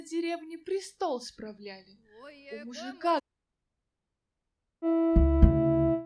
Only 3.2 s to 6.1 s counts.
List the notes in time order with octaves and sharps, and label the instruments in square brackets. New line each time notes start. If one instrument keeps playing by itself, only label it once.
[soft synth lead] E4
[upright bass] C#2
D2 C#3